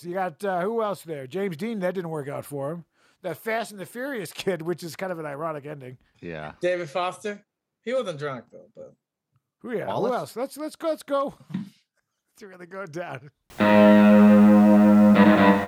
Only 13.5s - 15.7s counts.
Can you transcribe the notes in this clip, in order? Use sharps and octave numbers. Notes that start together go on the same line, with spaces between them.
G#2
G2
G#2
G2